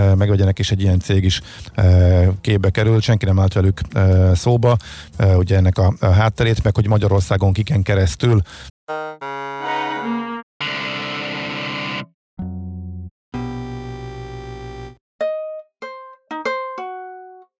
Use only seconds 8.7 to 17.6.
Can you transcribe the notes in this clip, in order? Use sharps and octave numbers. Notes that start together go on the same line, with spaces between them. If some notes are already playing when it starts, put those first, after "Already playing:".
D#3
C#3
D#4 B4 F#5
A#3
C2 D3
F2 F#3
A#1 B2 G4
D#5
C5
D#4
C5
F#4